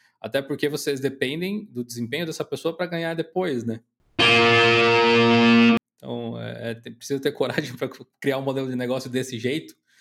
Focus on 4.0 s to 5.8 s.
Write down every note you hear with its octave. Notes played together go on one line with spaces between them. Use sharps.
A#3 F4